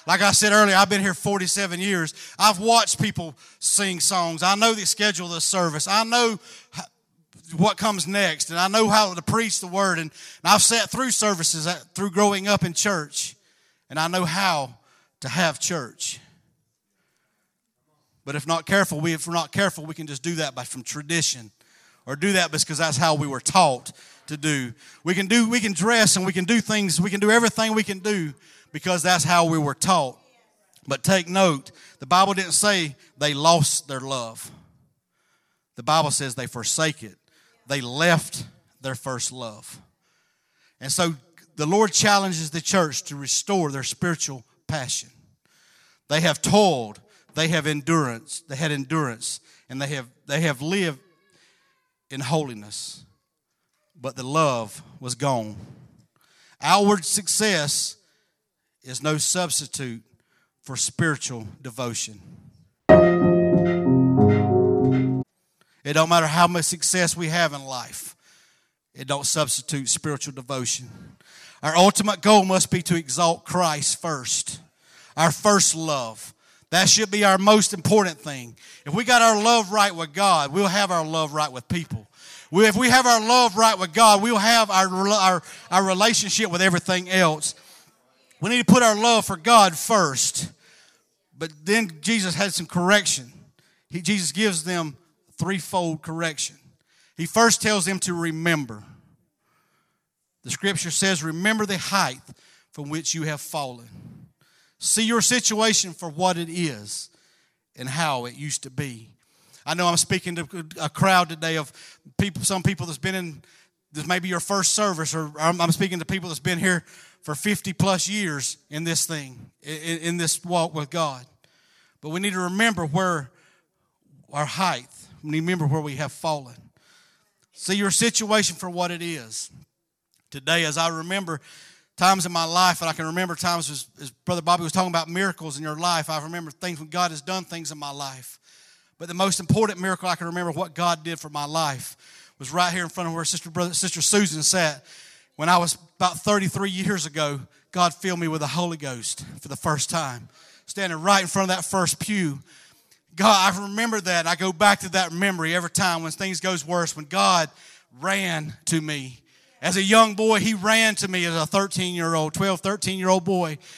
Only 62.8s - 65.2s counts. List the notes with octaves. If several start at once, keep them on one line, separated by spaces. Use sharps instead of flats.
F3 D#5
F3
F3
C3
G#2
F#3
C3